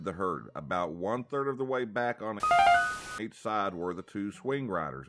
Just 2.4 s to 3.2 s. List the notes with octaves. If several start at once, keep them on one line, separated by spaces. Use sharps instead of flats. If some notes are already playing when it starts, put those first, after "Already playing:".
D#6
F5
G5
F5
F#6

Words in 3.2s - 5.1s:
each side were the two swing riders